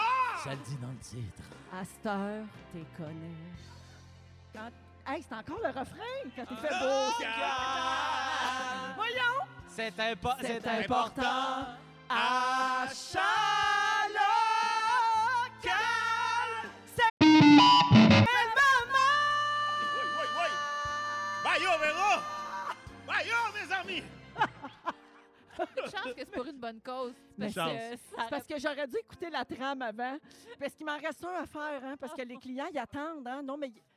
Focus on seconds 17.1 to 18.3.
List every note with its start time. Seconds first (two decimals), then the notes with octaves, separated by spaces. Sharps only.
17.21 D#4
17.42 D4
17.58 G#5 B5
17.92 B1 A3
18.10 G#2 C#5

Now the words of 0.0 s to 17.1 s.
Ça le dit dans le titre. À cette heure, t'es connais. Quand... Hey, c'est encore le refrain quand il fait beau. Local. Voyons! C'est impo- C'est important. Achat local.